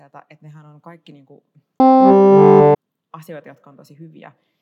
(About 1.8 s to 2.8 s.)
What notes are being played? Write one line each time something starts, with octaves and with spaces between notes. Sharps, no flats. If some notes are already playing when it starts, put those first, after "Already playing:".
Already playing: C4
G3
D3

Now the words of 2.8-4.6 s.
asioita, jotka on tosi hyviä.